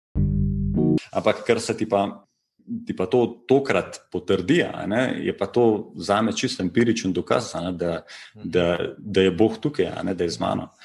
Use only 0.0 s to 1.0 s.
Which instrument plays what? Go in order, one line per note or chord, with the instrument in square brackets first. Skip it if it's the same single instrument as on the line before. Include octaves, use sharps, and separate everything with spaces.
[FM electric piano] G#1 F#2 D3 G3
D3 F3 A#3 D#4 F#4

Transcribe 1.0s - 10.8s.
Ampak ker se ti pa. Ti pa to tokrat potrdi, je pa to za me čisto empiričen dokaz, ne, da, da, da je Bog tukaj, ne, da je z mano.